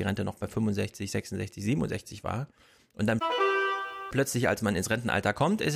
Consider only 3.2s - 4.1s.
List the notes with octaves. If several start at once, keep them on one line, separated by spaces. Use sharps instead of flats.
E4
B4
G4